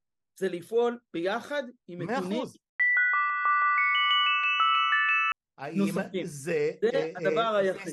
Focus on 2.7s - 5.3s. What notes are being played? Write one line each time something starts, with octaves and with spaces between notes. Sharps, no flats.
B6
F#6
D6
D6
D6
D6
C#7
F#7
F#7
E7
E7
E6
E7
A6
E7